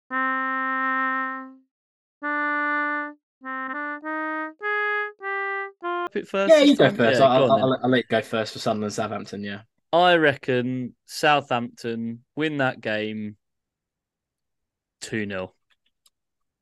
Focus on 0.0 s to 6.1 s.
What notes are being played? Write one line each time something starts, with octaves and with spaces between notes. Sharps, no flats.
C4
D4
C4
C4
D4
D#4
G#4
G4
F4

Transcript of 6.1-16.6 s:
pick first? Yeah, you go first. Yeah, I'll, go I'll. I'll let you go first for Sunderland Southampton. Yeah. I reckon Southampton win that game two 0